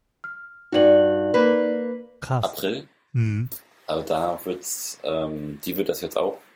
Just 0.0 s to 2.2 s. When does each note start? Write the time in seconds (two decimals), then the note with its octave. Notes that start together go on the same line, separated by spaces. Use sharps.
0.24 F6
0.72 G2 D#4 F#4 D5 F#7
1.34 A#3 B4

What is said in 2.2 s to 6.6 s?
April. Mhm. Also da wird's, ähm, die wird das jetzt auch